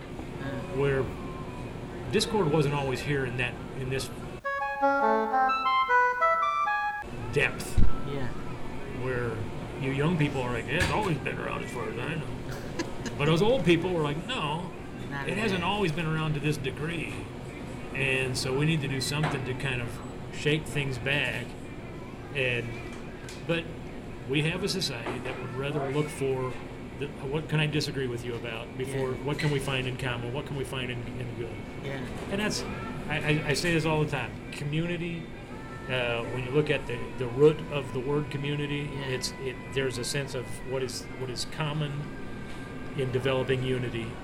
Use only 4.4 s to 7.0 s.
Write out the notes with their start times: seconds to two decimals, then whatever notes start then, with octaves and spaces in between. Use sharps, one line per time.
4.45 C#5
4.61 G#5
4.81 C#4
5.02 A3
5.32 C4
5.48 E6
5.65 C6
5.89 B4
6.21 E5
6.42 D6
6.66 G#5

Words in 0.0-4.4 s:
where discord wasn't always here in that in this